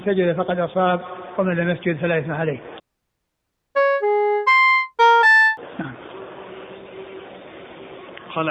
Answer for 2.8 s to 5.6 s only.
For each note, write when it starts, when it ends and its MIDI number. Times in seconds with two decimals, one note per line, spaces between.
3.76 3.96 73
4.02 4.40 68
4.47 4.80 84
4.99 5.20 70
5.23 5.49 81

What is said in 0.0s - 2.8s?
سجد فقد أصاب ومن لم يسجد فلا إثم عليه.